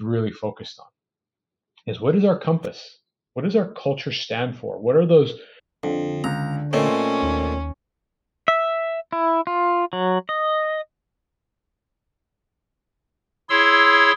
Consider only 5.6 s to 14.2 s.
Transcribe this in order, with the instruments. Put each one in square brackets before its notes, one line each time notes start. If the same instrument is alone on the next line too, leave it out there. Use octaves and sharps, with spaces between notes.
[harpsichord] F2 [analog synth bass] D3
[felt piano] C#2 [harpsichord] A#5
[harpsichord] A#2 A3 C4 [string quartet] C#4 [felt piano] A4 C#5 D#5
[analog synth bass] D#2
[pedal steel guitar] E5
E4
F4
F#3
D#5
[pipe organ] E4 G#4 C#5 C6 E6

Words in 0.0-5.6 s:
really focused on is what is our compass? What does our culture stand for? What are those